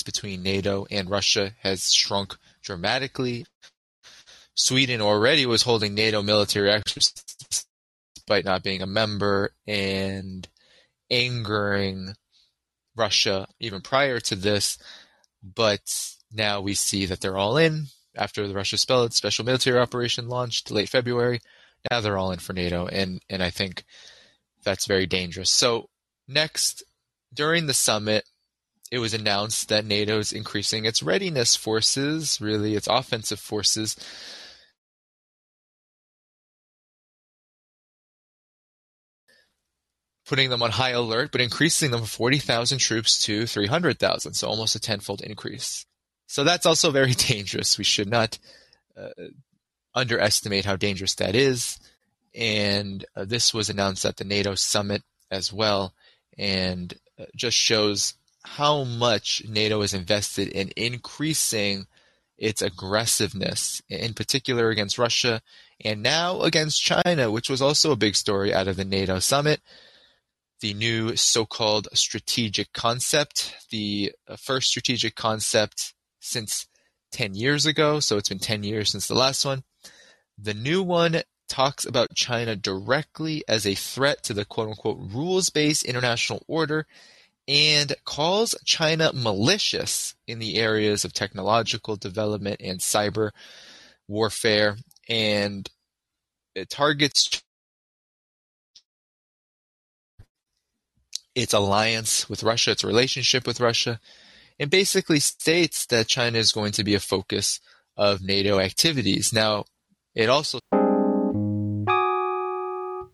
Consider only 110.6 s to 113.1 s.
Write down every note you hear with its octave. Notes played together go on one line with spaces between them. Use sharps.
G3 G#3 C4 D4 G#4
G#2
F#4 G#5 D6 D#6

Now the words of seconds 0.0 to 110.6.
between NATO and Russia has shrunk dramatically. Sweden already was holding NATO military exercises despite not being a member and angering Russia even prior to this. But now we see that they're all in after the Russia special military operation launched late February. Now they're all in for NATO, and and I think that's very dangerous. So next, during the summit, it was announced that NATO is increasing its readiness forces, really its offensive forces, putting them on high alert, but increasing them from 40,000 troops to 300,000, so almost a tenfold increase. So that's also very dangerous. We should not uh, underestimate how dangerous that is. And uh, this was announced at the NATO summit as well, and uh, just shows how much NATO is invested in increasing its aggressiveness, in particular against Russia and now against China, which was also a big story out of the NATO summit. The new so called strategic concept, the uh, first strategic concept since 10 years ago, so it's been 10 years since the last one. The new one talks about China directly as a threat to the quote unquote rules based international order and calls China malicious in the areas of technological development and cyber warfare. And it targets its alliance with Russia, its relationship with Russia, and basically states that China is going to be a focus of NATO activities. Now, it also